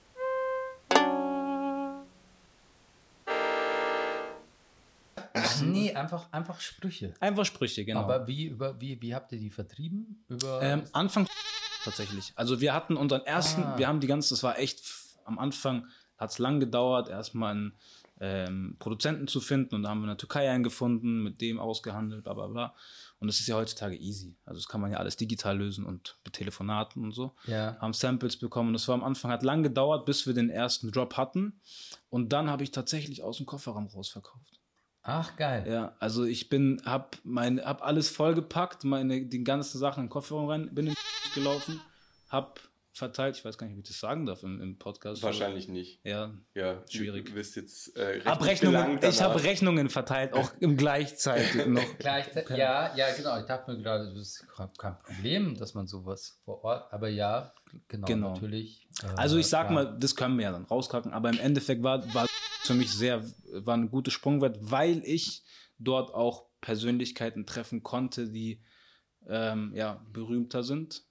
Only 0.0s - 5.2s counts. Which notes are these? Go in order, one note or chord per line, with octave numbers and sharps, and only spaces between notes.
C5
F#3 C#4 D4
E3 A#3 D4 D#4 G4 A4